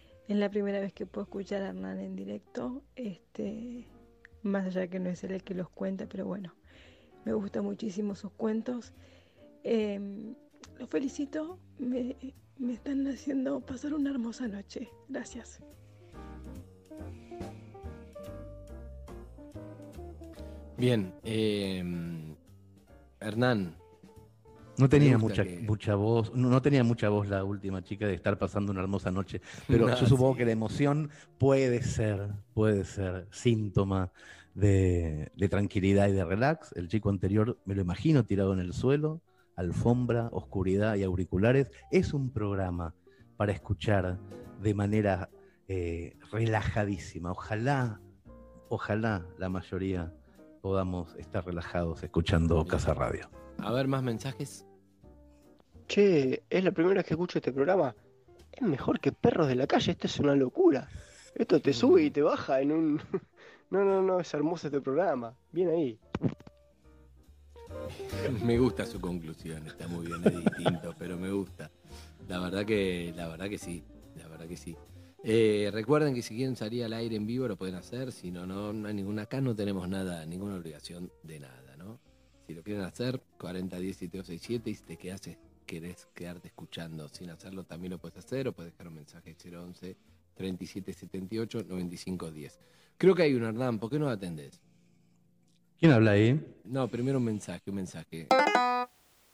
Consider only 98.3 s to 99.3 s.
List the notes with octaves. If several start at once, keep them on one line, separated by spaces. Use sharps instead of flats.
C4
D4
G#4
B3